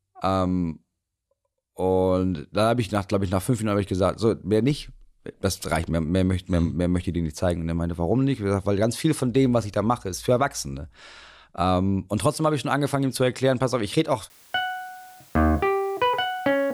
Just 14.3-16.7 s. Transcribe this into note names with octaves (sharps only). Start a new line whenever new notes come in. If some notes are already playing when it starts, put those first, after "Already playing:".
F#5
D#2
G4
B4
F#5
C#4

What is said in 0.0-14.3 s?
Ähm, und da habe ich nach, glaube ich, nach fünf Minuten habe ich gesagt, so, mehr nicht, das reicht, mehr, mehr, möchte, mehr, mehr möchte ich dir nicht zeigen. Und er meinte, warum nicht? Ich gesagt, weil ganz viel von dem, was ich da mache, ist für Erwachsene. Ähm, und trotzdem habe ich schon angefangen, ihm zu erklären, pass auf, ich rede auch